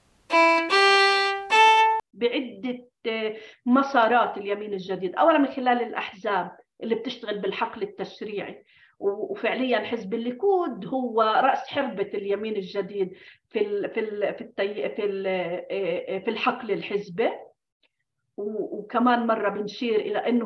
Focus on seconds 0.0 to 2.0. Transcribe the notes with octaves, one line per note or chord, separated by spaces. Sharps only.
E4
G4
A4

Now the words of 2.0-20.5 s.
بعدة مسارات اليمين الجديد، اولا من خلال الأحزاب. اللي بتشتغل بالحقل التشريعي. وفعليا حزب الليكود هو رأس حربة اليمين الجديد في ال في ال في التي في ال في الحقل الحزبي. وكمان مرة بنشير إلى إنه